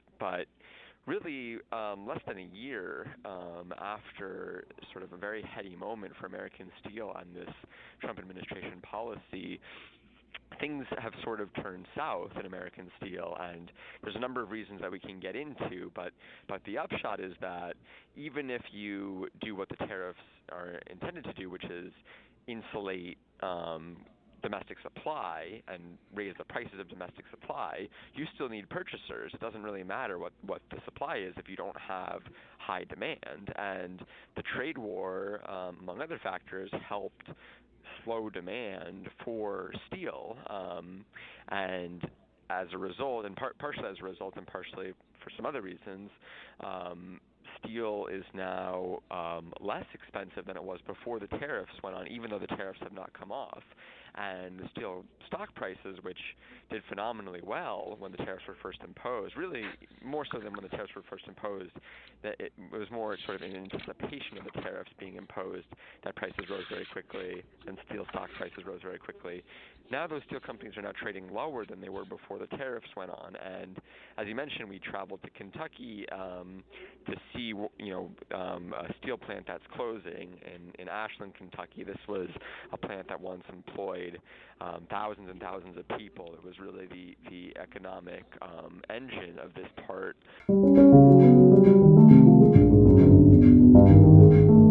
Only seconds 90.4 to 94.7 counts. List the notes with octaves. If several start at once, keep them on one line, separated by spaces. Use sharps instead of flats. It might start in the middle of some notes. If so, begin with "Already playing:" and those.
G3
C#4
C#4
C#3
F#3
B3
F#3
G3
G3
D#3
A3
C3
F3
G#3
A#1
G#2
F#2
G1
G1
E2
B2
B2
G2
G#1
D#3
G#2
G#2
A3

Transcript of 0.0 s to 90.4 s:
But really um, less than a year um, after sort of a very heady moment for American steel on this Trump administration policy, things have sort of turned south in American steel, and there's a number of reasons that we can get into. But but the upshot is that even if you do what the tariffs are intended to do, which is insulate um, domestic supply and raise the prices of domestic supply, you still need purchasers. It doesn't really matter what, what the supply is if you don't have high demand. And the trade war, um, among other factors, helped slow demand for steel. Um, and as a result, and par- partially as a result, and partially for some other reasons, um, steel is now um, less expensive than it was before the tariffs went on, even though the tariffs have not come off and the steel stock prices, which did phenomenally well when the tariffs were first imposed, really more so than when the tariffs were first imposed, that it was more sort of in anticipation of the tariffs being imposed that prices rose very quickly and steel stock prices rose very quickly. Now those steel companies are now trading lower than they were before the tariffs went on, and as you mentioned, we traveled to Kentucky um, to see you know um, a steel plant that's closing in in Ashland, Kentucky. This was a plant that once employed employed um, thousands and thousands of people. It was really the the economic um, engine of this part